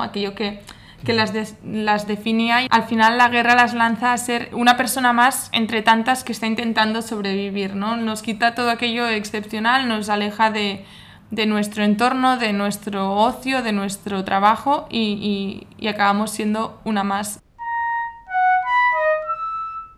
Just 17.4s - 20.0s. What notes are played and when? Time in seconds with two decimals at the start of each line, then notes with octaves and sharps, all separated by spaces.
17.60 A#5
18.29 F#5
18.65 B5
18.95 D#5
19.25 E6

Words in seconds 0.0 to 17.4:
Aquello que, que las, las definía y al final la guerra las lanza a ser una persona más entre tantas que está intentando sobrevivir, ¿no? Nos quita todo aquello excepcional, nos aleja de, de nuestro entorno, de nuestro ocio, de nuestro trabajo y, y acabamos siendo una más